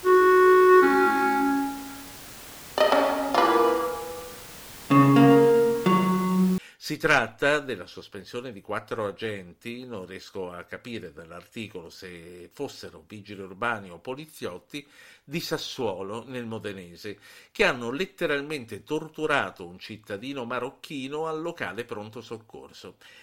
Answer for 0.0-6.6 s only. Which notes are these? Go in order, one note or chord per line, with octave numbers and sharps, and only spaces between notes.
F#4
C#4
D5 D#5
C#4
E3 A#3 F4 B4
C#3
A#3
F#3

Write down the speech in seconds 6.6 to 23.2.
Si tratta della sospensione di quattro agenti, non riesco a capire dall'articolo se fossero vigili urbani o poliziotti, di Sassuolo nel Modenese, che hanno letteralmente torturato un cittadino marocchino al locale pronto soccorso.